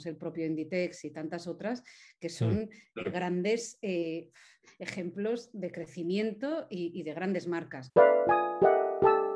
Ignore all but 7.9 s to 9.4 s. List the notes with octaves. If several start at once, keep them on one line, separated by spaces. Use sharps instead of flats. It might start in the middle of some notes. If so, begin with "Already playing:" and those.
A4 B4 D5 E5 F5
F4 G#5 D#6
G4 A4 A#4 D#5 E5 F#5
G4 A4 A5 E6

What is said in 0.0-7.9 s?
es el propio Inditex y tantas otras que son grandes eh, ejemplos de crecimiento y, de grandes marcas,